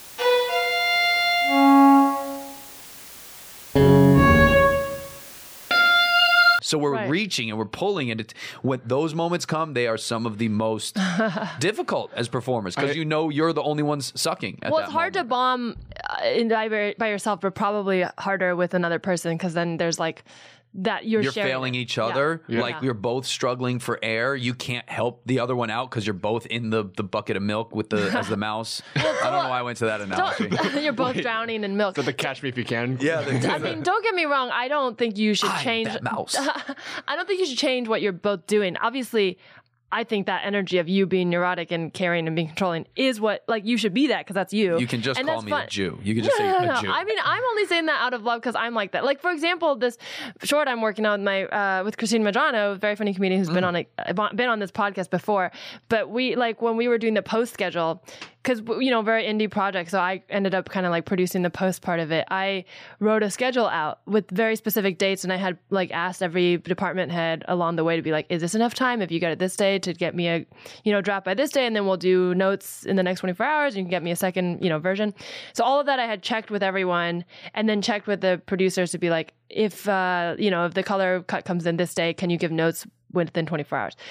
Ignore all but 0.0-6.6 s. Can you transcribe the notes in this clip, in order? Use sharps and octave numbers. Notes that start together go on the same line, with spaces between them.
B4
F5
C#4
F#2 C#3
F1 D#2 C#5
F5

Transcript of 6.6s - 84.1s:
So we're Right. reaching and we're pulling, and it, when those moments come, they are some of the most difficult as performers because you know you're the only ones sucking. At well, that it's hard moment. to bomb in by, by yourself, but probably harder with another person because then there's like that you're You're sharing failing each other. Yeah. Like you're both struggling for air. You can't help the other one out because you're both in the, the bucket of milk with the as the mouse. I don't know why I went to that analogy. You're both drowning in milk. so the catch me if you can. yeah, the- I mean, don't get me wrong. I don't think you should I'm change. that mouse. I don't think you should change what you're both doing. Obviously, I think that energy of you being neurotic and caring and being controlling is what like you should be that because that's you. you can just And call me fun. a Jew. You can just say No, no, a. Jew. I mean, I'm only saying that out of love because I'm like that. Like, for example, this short I'm working on with my uh, with Christine Madrano, a very funny comedian who's Mm. been on a been on this podcast before. But we like when we were doing the post schedule because you know very indie project, so I ended up kind of like producing the post part of it. I wrote a schedule out with very specific dates, and I had like asked every department head along the way to be like, "Is this enough time? If you get it this day, to get me a you know draft by this day, and then we'll do notes in the next 24 hours, and you can get me a second you know version." So all of that I had checked with everyone, and then checked with the producers to be like, if uh, you know if the color cut comes in this day, can you give notes within 24 hours?